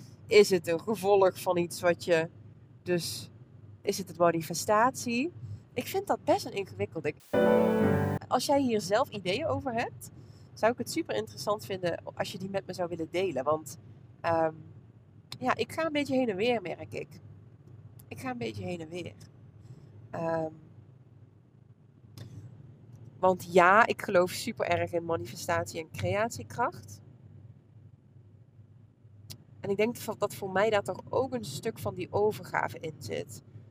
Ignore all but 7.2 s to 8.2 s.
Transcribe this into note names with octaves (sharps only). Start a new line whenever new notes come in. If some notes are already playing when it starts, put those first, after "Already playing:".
A2 F#3 B4 D5
A4 C#5
A4 C#5
G2 D3 G3